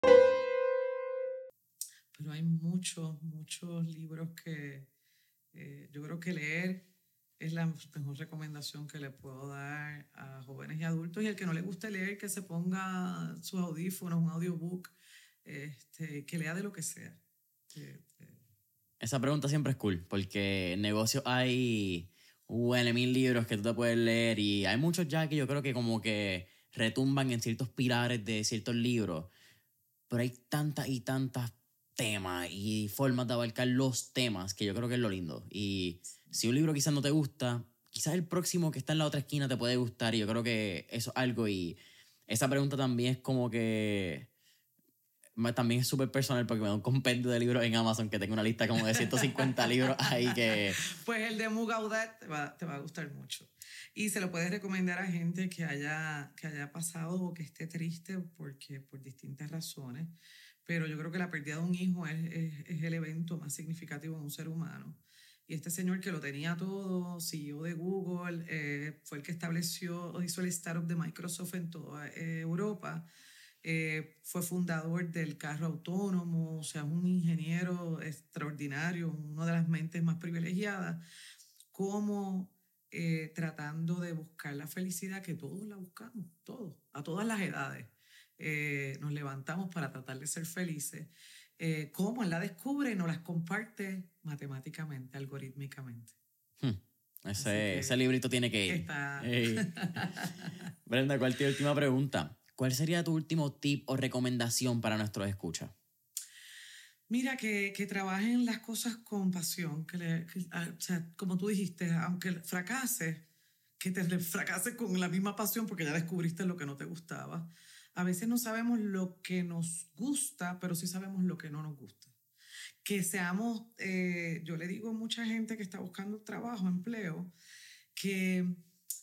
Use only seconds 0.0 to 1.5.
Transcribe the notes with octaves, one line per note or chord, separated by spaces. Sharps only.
B4 C5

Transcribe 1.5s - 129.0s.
pero hay muchos, muchos libros que eh, yo creo que leer es la mejor recomendación que le puedo dar a jóvenes y adultos. Y el que no le guste leer, que se ponga sus audífonos, un audiobook, este, que lea de lo que sea. Esa pregunta siempre es cool, porque en negocios hay bueno, mil libros que tú te puedes leer y hay muchos ya que yo creo que como que retumban en ciertos pilares de ciertos libros, pero hay tantas y tantas temas y formas de abarcar los temas que yo creo que es lo lindo. Y si un libro quizás no te gusta, quizás el próximo que está en la otra esquina te puede gustar y yo creo que eso es algo y esa pregunta también es como que también es súper personal porque me da un compendio de libros en Amazon que tengo una lista como de 150 libros ahí que... Pues el de Mugaudat te va, te va a gustar mucho. Y se lo puedes recomendar a gente que haya, que haya pasado o que esté triste porque, por distintas razones. Pero yo creo que la pérdida de un hijo es, es, el evento más significativo en un ser humano. Y este señor que lo tenía todo, CEO de Google, eh, fue el que estableció, hizo el startup de Microsoft en toda eh, Europa eh, fue fundador del carro autónomo, o sea, un ingeniero extraordinario, una de las mentes más privilegiadas, como tratando de buscar la felicidad que todos la buscamos, todos, a todas las edades. Eh, nos levantamos para tratar de ser felices. cómo él la descubre y nos las comparte matemáticamente, algorítmicamente. Hmm. Ese, ese, librito tiene que ir. Brenda, ¿cuál es tu última pregunta? ¿Cuál sería tu último tip o recomendación para nuestros escuchas? Mira, que, que trabajen las cosas con pasión, que, ah, o sea, como tú dijiste, aunque fracase, que te fracase con la misma pasión porque ya descubriste lo que no te gustaba. A veces no sabemos lo que nos gusta, pero sí sabemos lo que no nos gusta. Que seamos, eh, yo le digo a mucha gente que está buscando trabajo, empleo, que